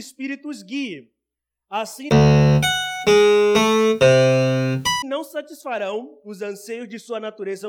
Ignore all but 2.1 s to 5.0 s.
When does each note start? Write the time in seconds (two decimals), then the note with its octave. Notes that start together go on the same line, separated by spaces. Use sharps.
2.11 D2
2.63 F#5
3.07 G#3
3.55 A3
4.01 C3
4.86 B5